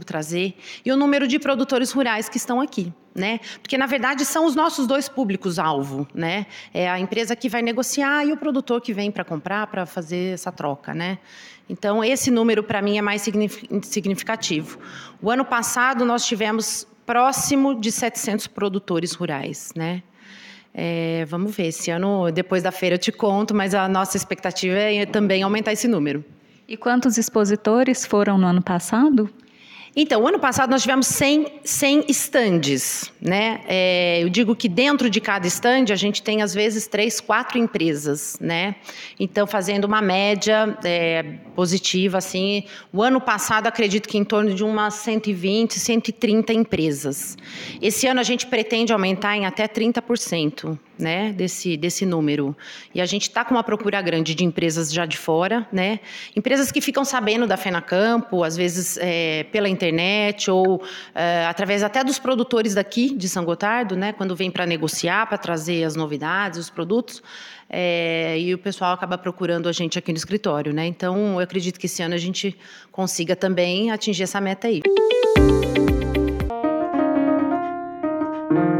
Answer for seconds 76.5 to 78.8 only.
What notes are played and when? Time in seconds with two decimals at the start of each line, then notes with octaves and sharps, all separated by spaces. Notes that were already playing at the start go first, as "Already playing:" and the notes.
Already playing: A#3
76.63 D#4
76.80 F4
76.93 C#4
76.99 D#4
77.15 C#4
77.27 D#4
77.39 D#4
77.51 F4
78.03 D#4
78.21 D#4
78.50 D#3
78.56 F3